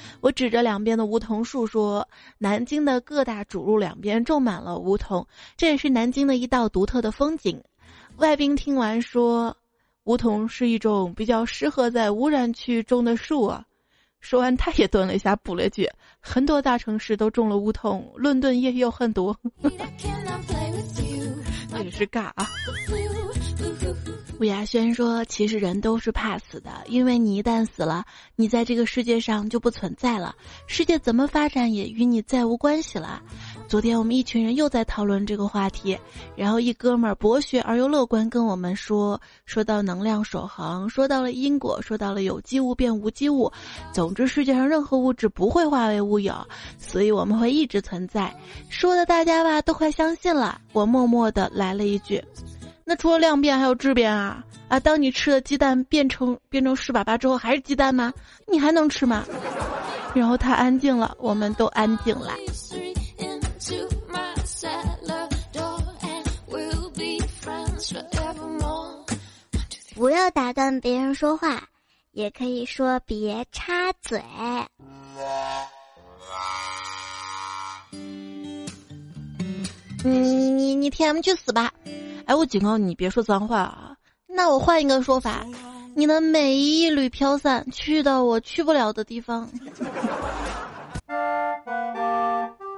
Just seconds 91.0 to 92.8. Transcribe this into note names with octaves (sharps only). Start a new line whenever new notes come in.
D4 F5 A5
A#3 B4 F#5
A#3 G4 A5 D6
G4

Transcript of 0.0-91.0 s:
我指着两边的梧桐树说：“南京的各大主路两边种满了梧桐，这也是南京的一道独特的风景。”外宾听完说：“梧桐是一种比较适合在污染区种的树啊。”说完，他也顿了一下，补了句：“很多大城市都种了梧桐，伦敦也有很多。”也是尬啊。吴亚轩说：“其实人都是怕死的，因为你一旦死了，你在这个世界上就不存在了，世界怎么发展也与你再无关系了。”昨天我们一群人又在讨论这个话题，然后一哥们儿博学而又乐观跟我们说：“说到能量守恒，说到了因果，说到了有机物变无机物，总之世界上任何物质不会化为乌有，所以我们会一直存在。”说的大家吧都快相信了，我默默的来了一句。那除了量变还有质变啊啊！当你吃的鸡蛋变成变成屎粑粑之后，还是鸡蛋吗？你还能吃吗？然后他安静了，我们都安静了。不要打断别人说话，也可以说别插嘴。你你你 T M 去死吧！哎，我警告你，别说脏话啊！那我换一个说法，你的每一缕飘散，去到我去不了的地方。